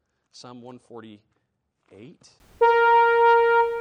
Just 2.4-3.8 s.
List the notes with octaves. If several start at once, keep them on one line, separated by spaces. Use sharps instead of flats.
A#4